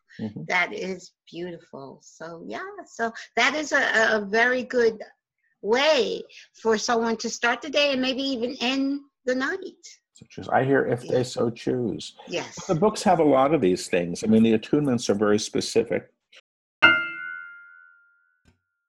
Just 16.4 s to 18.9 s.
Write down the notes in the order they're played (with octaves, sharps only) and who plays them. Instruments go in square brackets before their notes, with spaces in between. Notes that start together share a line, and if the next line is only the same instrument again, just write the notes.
[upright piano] F6 F#6 C7 E7 F7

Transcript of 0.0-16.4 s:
Mm-hmm. That is beautiful. So, yeah, so that is a, a very good way for someone to start the day and maybe even end the night. I hear if they so choose. Yes. The books have a lot of these things. I mean, the attunements are very specific,